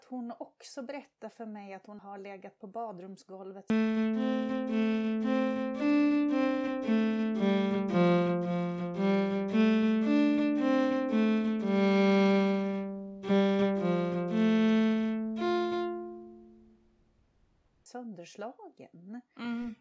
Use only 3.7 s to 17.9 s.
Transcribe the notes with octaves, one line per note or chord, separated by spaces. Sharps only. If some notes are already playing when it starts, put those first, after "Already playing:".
Already playing: A3
C4
A3
C4
D4
C4
A3
G3
F3
F3
G3
A3
D4
C4
A3
G3
G3
F3
A3
F4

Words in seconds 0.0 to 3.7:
hon också berättar för mig att hon har legat på badrumsgolvet